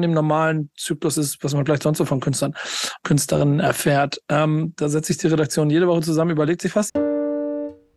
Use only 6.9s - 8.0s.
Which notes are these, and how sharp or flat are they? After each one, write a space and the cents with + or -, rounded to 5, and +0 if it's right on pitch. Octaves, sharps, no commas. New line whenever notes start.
D4 -5 A#4 +0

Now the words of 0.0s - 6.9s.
dem normalen Zyklus ist, was man vielleicht sonst so von Künstlern, Künstlerinnen erfährt. Ähm, da setzt sich die Redaktion jede Woche zusammen, überlegt sich was.